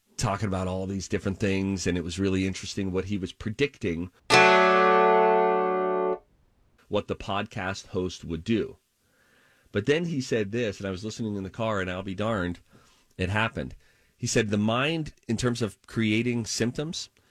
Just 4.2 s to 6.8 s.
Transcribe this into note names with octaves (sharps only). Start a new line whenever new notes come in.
F#3 A3 D4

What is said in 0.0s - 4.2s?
talking about all these different things, and it was really interesting what he was predicting